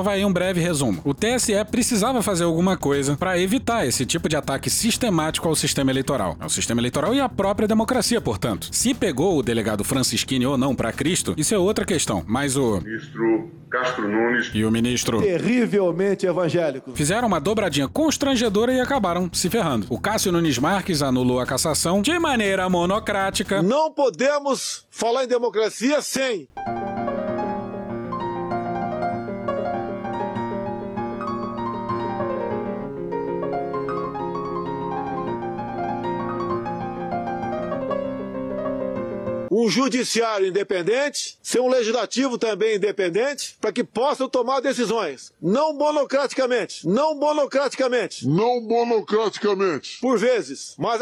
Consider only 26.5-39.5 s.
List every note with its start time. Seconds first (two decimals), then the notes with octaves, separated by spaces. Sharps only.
26.57 G5
26.66 A#2 F5
26.76 G5
26.81 G3
26.87 G5
26.97 A#2 F5
27.07 C#5
27.13 G3 D#5
27.27 A#2 D#5
27.38 G#5
27.43 G3
27.49 G#5
27.58 A#2
27.73 G3
27.89 A#2
28.04 F3
28.12 C6
28.20 A#2 A#5
28.35 F3 G5
28.50 A#2 F5
28.66 F3 F5
28.75 G5
28.81 A#2 F5
28.92 D#5
28.97 F3
29.02 F5
29.12 A#2
29.28 G3
29.43 A#2 C#5
29.57 G3 D#5
29.65 F5
29.73 A#2 G5
29.88 G3
30.04 A#2 G5
30.13 A#5
30.20 G3 G#5
30.35 A#2 A#5
30.51 G3
30.66 A#2 G#5
30.81 G3
30.96 A#2 G#5
31.12 G3
31.21 D#6
31.27 A#2 C#6
31.43 G3 C#6
31.58 A#2 A#5
31.66 C6
31.73 G3 A#5
31.89 A#2 C6
31.99 A#5
32.04 G3
32.09 G5
32.20 A#2 C#5
32.29 C5
32.35 G3
32.40 A#4
32.50 A#2 G#4
32.66 G3
32.81 C#3
32.97 F3
33.12 C#3 A#4
33.27 F3 A#4
33.42 C#3 C#5
33.53 F5
33.58 F3
33.73 C#3 C6
33.88 F3 D#6
33.97 C#6
34.04 C#3 C6
34.15 G#5
34.19 F3 A#5
34.34 C#3 C#6
34.45 C#6
34.50 F3
34.55 C6
34.66 C#3 A#5
34.81 F3 A#5
34.91 G5
34.96 C#3 G#5
35.07 G5
35.12 F3
35.17 C6
35.27 A#2 A#5
35.42 F3 G5
35.58 A#2 G#5
35.68 G5
35.73 F3 F5
35.83 G5
35.88 A#2 G#5
36.04 F3 A#5
36.19 A#2 C#6
36.29 D#6
36.35 F3
36.40 C#6
36.50 A#2 C6
36.65 F3 G#5
36.80 A#2 G5
36.96 F3 G5
37.11 A#2 F5
37.27 F3 G5
37.42 A#2 G5
37.52 D#5
37.57 F3
37.62 D#5
37.71 C3 C#5
37.81 C5
37.88 G3 C#5
38.04 C3
38.20 G3
38.34 C3 C5
38.50 G3
38.58 D#5
38.65 C3 C#5
38.80 G3 C5
38.96 A#2 C5
39.11 G3
39.26 A#2 C5